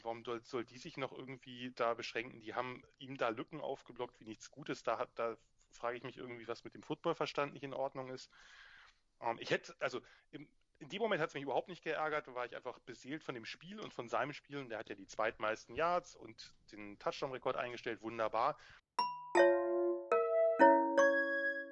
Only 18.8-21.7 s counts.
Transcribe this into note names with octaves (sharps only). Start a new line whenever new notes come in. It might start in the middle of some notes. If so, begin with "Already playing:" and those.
B5
F4 C#5 E5 A5
A#4 E5
C#4 E4 C#5
C#5 C#6 G#6